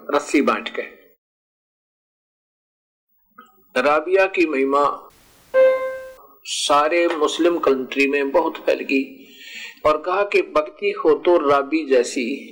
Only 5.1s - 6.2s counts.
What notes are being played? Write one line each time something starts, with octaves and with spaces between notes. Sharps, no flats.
C5